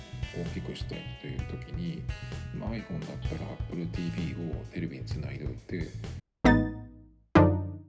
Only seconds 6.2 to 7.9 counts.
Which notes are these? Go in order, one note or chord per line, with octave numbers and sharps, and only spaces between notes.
A1 G#2 B3 D#4 A6
F#2 D3 F3 D4 D#4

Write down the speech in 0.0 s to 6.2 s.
と大きくしたいという時に、まあ、iPhone だったら Apple TV をテレビにつないでおいて